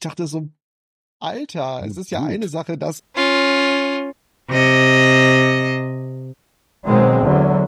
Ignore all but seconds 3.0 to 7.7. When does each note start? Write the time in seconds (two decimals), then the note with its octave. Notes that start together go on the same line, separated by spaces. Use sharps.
3.15 C#4 F4
4.50 C3 D#5
6.86 B2 D#3 F#3 G#3 C4
7.21 E2 D3 F#3